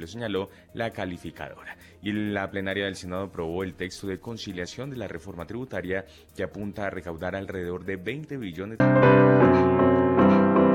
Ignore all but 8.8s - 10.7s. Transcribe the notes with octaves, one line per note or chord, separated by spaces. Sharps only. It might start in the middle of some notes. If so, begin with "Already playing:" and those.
Already playing: C3 G3 D4 C5
C5
C3 G3 D4 B4
F#2 F#3 C4
F#2 F#3 C4
G2 E3 G3 C4
E3 G3 C4